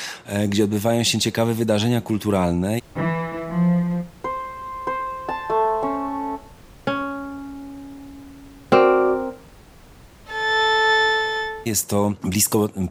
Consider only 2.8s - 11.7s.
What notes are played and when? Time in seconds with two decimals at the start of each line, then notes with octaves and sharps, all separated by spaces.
2.97 E3
3.50 F3
4.24 C5
4.87 C5
5.29 A5
5.50 A3
5.83 C#4
6.87 C#4
8.72 C4 F#4 A#4 D5 D6
10.33 A4 A6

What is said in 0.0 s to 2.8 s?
e, gdzie odbywają się ciekawe wydarzenia kulturalne.